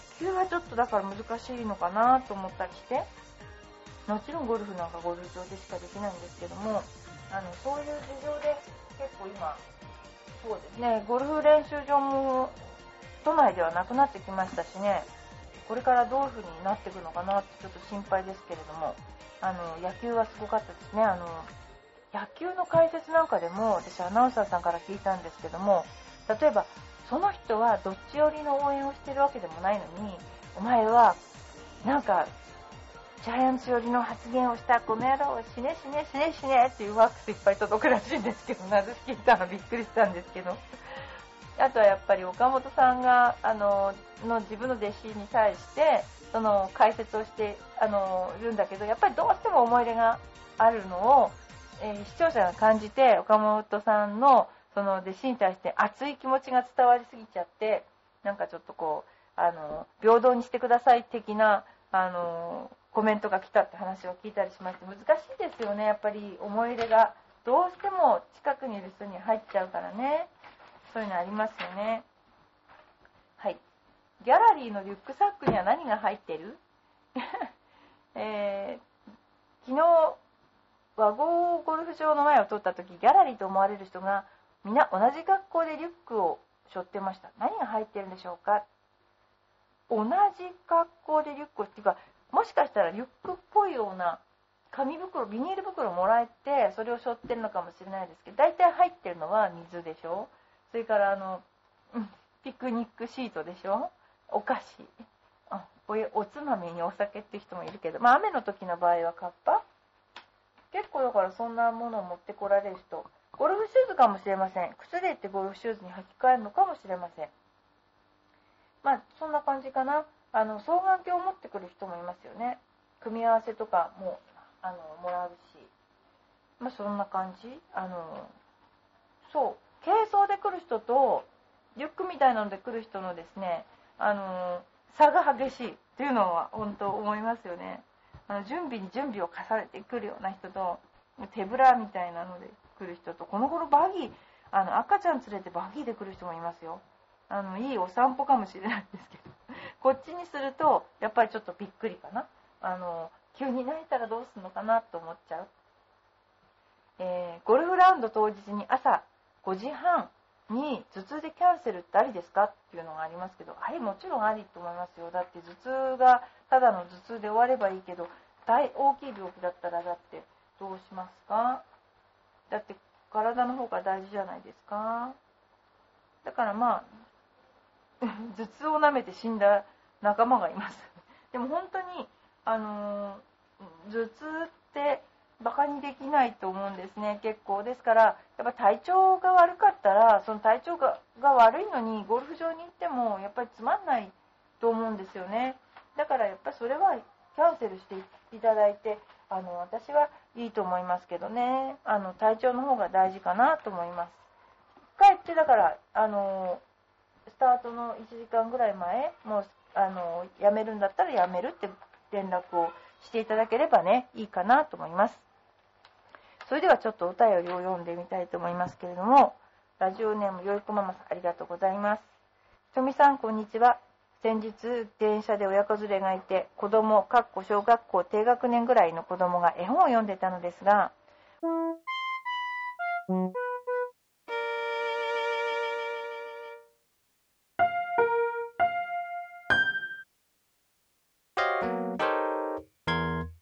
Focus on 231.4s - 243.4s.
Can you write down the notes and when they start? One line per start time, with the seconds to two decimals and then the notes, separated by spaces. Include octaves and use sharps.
231.43 E4
231.87 C6
232.25 B5
232.79 F5
233.08 F#3
233.35 B4
233.67 B4
234.29 A#4 D5
237.59 F5
237.98 A#4
238.60 F5
239.50 G6
241.37 F#4 G4 C5 C#5 D#5 F5
241.62 F#3 A#3 B3
241.99 D#4 G4 A4 A#4 C5 C#5
242.87 E2 A#4 C6 G#6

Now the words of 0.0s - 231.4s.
球はちょっとだから難しいのかなと思ったりして、もちろんゴルフなんかゴルフ場でしかできないんですけども、あの、そういう事情で結構今、そうですね、ゴルフ練習場も都内ではなくなってきましたしね、これからどういう風になっていくのかなってちょっと心配ですけれども、あの、野球はすごかったですね。あの、野球の解説なんかでも、私アナウンサーさんから聞いたんですけども、例えば、その人はどっち寄りの応援をしてるわけでもないのに、お前は、なんか、ジャイアンツ寄りの発言をしたこの野郎、死ね死ね死ね死ねっていうワックスいっぱい届くらしいんですけど、なぜ聞いたのびっくりしたんですけど。あとはやっぱり岡本さんが、あの、の自分の弟子に対して、その解説をしてあのいるんだけど、やっぱりどうしても思い入れがあるのを、えー、視聴者が感じて、岡本さんのその弟子に対して熱い気持ちが伝わりすぎちゃって、なんかちょっとこう、あの、平等にしてください的な、あの、コメントが来たって話を聞いたりしまして、難しいですよね、やっぱり思い入れが。どうしても近くにいる人に入っちゃうからね。そういうのありますよね。はい。ギャラリーのリュックサックには何が入ってる？えー、昨日、和合ゴルフ場の前を通った時、ギャラリーと思われる人が、みんな同じ格好でリュックを背負ってました。何が入ってるんでしょうか？同じ格好でリュックを、っていうか、もしかしたらリュックっぽいような紙袋、ビニール袋もらえて、それを背負ってるのかもしれないですけど、大体入ってるのは水でしょ？それからあの、ピクニックシートでしょ？お菓子。おおつまみにお酒って人もいるけど、まあ雨の時の場合はカッパ結構だからそんなものを持ってこられる人。ゴルフシューズかもしれません。靴で行ってゴルフシューズに履き替えるのかもしれません。まあそんな感じかな。あの、双眼鏡を持ってくる人もいますよね。組み合わせとかも、あの、もらうし。まあそんな感じ。あの、そう。軽装で来る人と、リュックみたいなので来る人のですね、あの差が激しいっていうのは本当思いますよね。あの準備に準備を重ねてくるような人と、手ぶらみたいなので来る人と、この頃バギー、あの赤ちゃん連れてバギーで来る人もいますよ。あの、いいお散歩かもしれないんですけど。こっちにすると、やっぱりちょっとびっくりかな。あの、急に泣いたらどうするのかなと思っちゃう。えー、ゴルフラウンド当日に朝 5時半 に頭痛でキャンセルってありですかっていうのがありますけど、はい、もちろんありと思いますよ。だって頭痛がただの頭痛で終わればいいけど、大大きい病気だったらだってどうしますか？だって体の方が大事じゃないですか？だからまあ、頭痛を舐めて死んだ仲間がいます。でも本当に、あのー、頭痛ってバカにできないと思うんですね、結構。ですから、やっぱ体調が悪かったら、その体調が悪いのにゴルフ場に行っても、やっぱりつまんないと思うんですよね。だからやっぱりそれはキャンセルしていただいて、あの、私はいいと思いますけどね、あの、体調の方が大事かなと思います。帰って、だから、あの、スタートの1時間ぐらい前、もう、あの、辞めるんだったら辞めるって 連絡をしていただければね、いいかなと思います。それではちょっとお便りを読んでみたいと思いますけれども、ラジオネームよいこママさんありがとうございます。ひとみさんこんにちは。先日、電車で親子連れがいて、子供、かっこ小学校低学年ぐらいの子供が絵本を読んでたのですが、